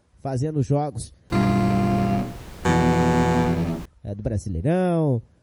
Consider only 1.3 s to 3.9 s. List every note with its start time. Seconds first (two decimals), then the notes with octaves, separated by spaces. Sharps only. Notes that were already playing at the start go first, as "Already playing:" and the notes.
1.32 B1 G2 F4
2.65 F2 B2 E3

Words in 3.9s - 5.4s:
é, do Brasileirão,